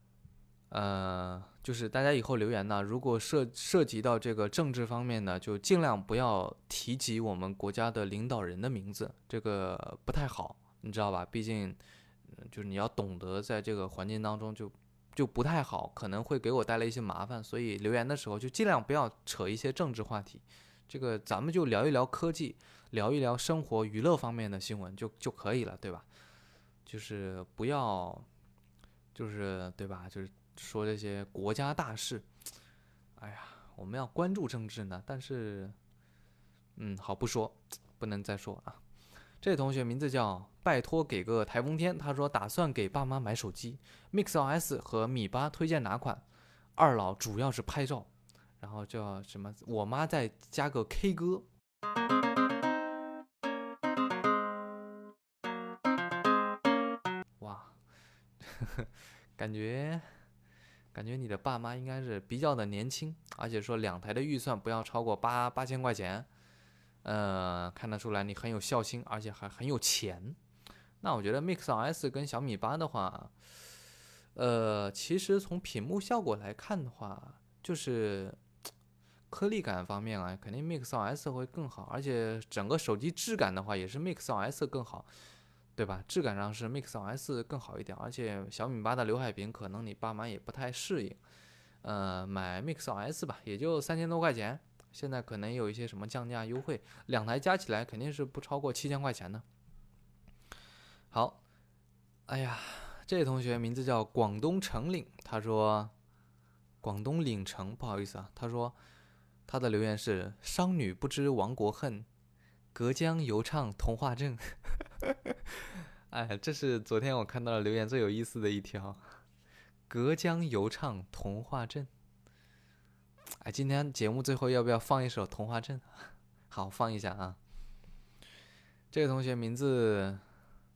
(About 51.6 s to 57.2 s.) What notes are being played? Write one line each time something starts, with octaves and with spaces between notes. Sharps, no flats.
G#3
F#3 A#3
G#3 C4
A#3 C#4
G#3 C4
A#3 C#4
C4 D#4
A#3 C#4
C4 D#4
G#3 C4
F#3 A#3
G#3 C4
F#3 A#3
C4 D#4
F3
F3
G#3 C4
A#3 C#4
F#3